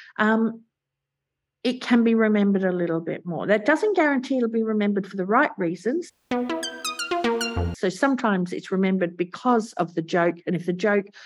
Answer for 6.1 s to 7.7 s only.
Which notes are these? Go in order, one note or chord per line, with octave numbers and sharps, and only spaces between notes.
B3
E4
G6
D#6
F6
F4
A#3
F6
F2